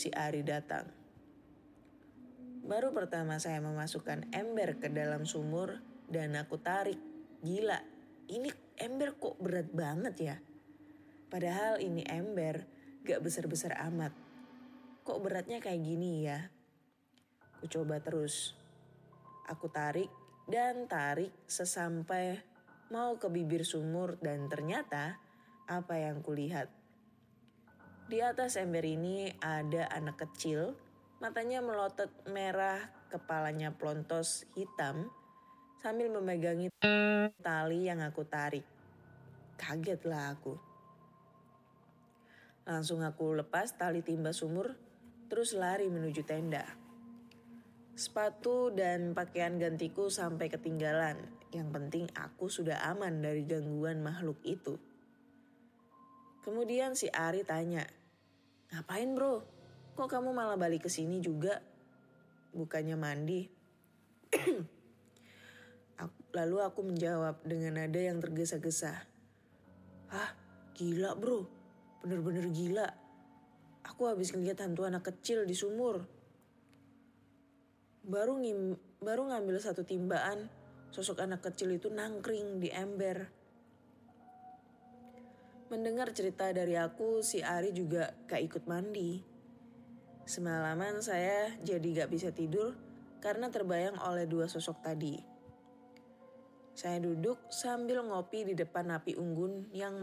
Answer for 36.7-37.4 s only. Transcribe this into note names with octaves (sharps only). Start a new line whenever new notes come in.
G#3